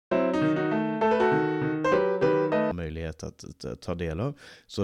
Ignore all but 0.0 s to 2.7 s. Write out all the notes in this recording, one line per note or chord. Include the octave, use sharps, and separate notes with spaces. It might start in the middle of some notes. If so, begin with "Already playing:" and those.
F#3 C4 E4
D#4
D#3
D#4 F#4
A3
A3 A4
B4
F#4 A4
D#3
D#3
C5
F#3 G4 B4
D#3 G4 B4
A3 B4 D#5